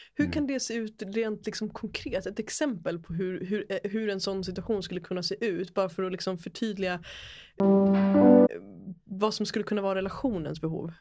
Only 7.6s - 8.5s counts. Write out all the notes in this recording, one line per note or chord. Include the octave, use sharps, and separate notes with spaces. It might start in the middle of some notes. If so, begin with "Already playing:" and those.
Already playing: G3
D4
B3